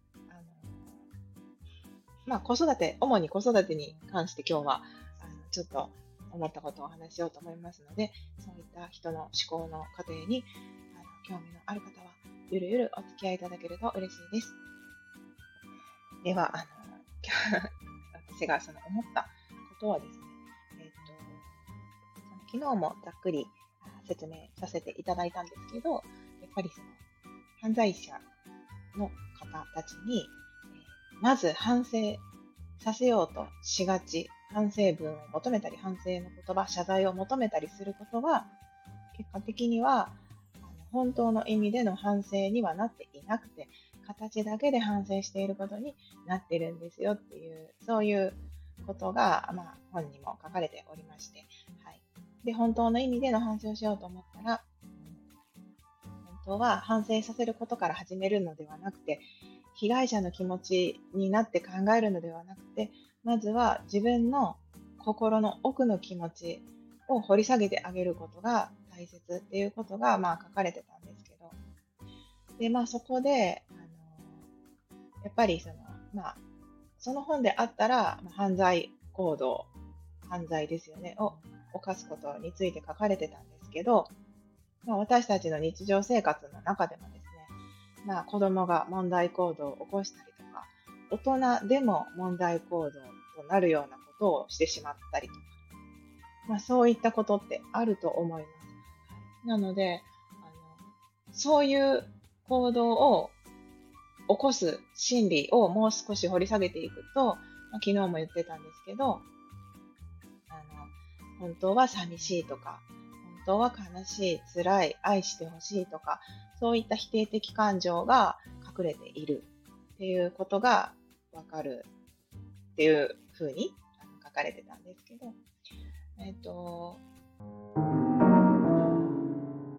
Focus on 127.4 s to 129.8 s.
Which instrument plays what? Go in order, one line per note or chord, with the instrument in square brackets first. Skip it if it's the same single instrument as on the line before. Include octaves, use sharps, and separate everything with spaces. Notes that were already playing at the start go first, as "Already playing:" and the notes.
Already playing: [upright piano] G#2
[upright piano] A2 [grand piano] D#3
[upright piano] C3
B2
[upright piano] C3 [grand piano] F#3 A#3 D#4
[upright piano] C#3
[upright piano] D3 [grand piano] E3
[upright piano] C#3
D3
C#3